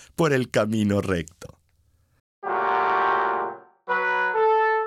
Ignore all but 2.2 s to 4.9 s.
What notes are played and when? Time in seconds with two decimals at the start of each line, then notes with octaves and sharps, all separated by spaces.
2.45 C#2 A#2 F#3 A3 F#4 G4
3.88 F#3 B4
4.34 A4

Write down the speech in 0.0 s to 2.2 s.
por el camino recto.